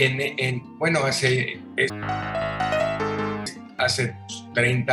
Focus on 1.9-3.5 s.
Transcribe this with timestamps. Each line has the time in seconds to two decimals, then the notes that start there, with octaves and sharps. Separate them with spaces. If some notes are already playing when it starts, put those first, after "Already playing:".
Already playing: G#2
2.02 G#1
2.09 F#5
2.22 G#1
2.35 E5
2.41 G#1
2.60 G#1 F#5
2.72 D#5
2.80 G#1 E5
3.00 G#2 A4
3.18 G#3 A4